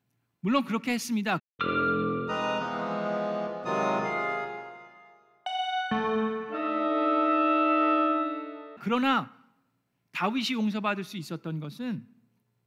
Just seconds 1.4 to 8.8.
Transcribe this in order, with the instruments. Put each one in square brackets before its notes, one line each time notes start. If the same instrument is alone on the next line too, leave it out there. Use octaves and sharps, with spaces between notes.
[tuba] F1 [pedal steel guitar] D6 F6
[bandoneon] G#3 C4 B4 D#5 A#5 D#6
E3 F3 G#3 B3
C3 D#3 F#3 G#3 F4 D#6
G#4 F5
[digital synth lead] F#5
A3
[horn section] D4 D#4 A4 E5